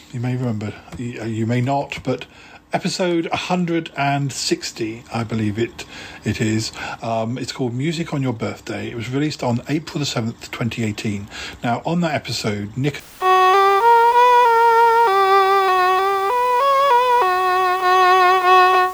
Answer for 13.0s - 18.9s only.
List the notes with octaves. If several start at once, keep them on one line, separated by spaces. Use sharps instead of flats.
F#4
G4
A#4
B4
A#4
G4
F#4
G4
B4
C#5
B4
F#4
F#4
F#4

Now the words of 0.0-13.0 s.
you may remember, you, uh, you may not, but episode 160, I believe it it is. Um, it's called Music on Your Birthday. It was released on April the 7th, 2018. Now, on that episode, Nick